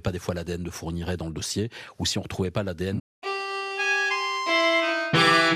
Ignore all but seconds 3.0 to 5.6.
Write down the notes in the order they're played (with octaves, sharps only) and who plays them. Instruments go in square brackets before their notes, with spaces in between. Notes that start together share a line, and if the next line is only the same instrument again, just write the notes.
[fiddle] G4
[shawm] G#5
C6
[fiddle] E4
[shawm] D#4
[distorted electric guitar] E3 [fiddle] G4 D6 [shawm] G#5